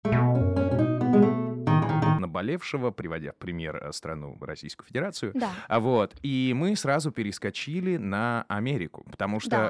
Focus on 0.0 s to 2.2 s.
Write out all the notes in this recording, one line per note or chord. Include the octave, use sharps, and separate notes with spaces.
A3
B2 B3
C#4
F#2
C#4
B2 C#4
D#4
B3
G#3
A3
D#3
E3
D#3
D#3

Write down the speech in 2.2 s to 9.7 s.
наболевшего, приводя в пример э, страну Российскую Федерацию, Да. а вот, и мы сразу перескочили на Америку, потому что Да.